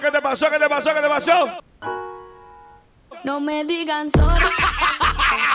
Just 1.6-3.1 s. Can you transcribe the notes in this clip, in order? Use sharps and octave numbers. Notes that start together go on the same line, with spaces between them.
F#4 A#4 G#5 B5 F#6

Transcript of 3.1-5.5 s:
No me digan solo.